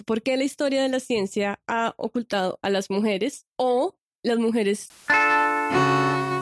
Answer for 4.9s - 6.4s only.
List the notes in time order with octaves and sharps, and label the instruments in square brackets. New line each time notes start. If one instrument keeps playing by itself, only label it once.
[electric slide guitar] D4 F4 A4
[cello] C#3 F#4